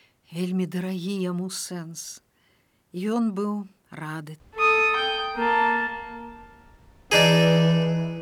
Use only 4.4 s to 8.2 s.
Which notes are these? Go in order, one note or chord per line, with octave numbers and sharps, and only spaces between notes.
A4 D#6
G5
A#3 A5
E3 D4 D#4 G#4